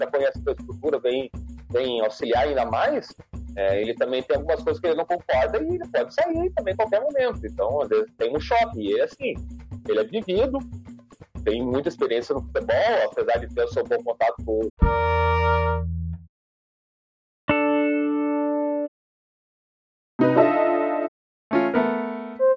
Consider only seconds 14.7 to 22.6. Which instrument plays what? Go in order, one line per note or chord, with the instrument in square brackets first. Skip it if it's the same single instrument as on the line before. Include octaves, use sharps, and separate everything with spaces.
[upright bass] E2 [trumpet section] A#4 D5
[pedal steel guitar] D4 A4
[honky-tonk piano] C3 D#4 B4
D4 D#4 F4 A4 D#5 E5
[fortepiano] A3 C#4 F4
A3 B3 A#4
[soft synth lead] C5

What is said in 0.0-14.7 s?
já conhece a estrutura, vem, vem auxiliar ainda mais, é, ele também tem algumas coisas que ele não concorda e ele pode sair também a qualquer momento. Então, às vezes tem um choque. E ele, assim, ele é vivido, tem muita experiência no futebol, apesar de ter o seu bom contato com,